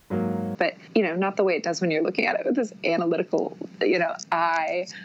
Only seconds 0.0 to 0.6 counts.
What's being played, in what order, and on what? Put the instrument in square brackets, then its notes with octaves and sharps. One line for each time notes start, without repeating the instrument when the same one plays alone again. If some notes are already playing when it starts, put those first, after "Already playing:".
[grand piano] G#2 F#3 A#3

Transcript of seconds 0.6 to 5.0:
But, you know, not the way it does when you're looking at it with this analytical, you know, eye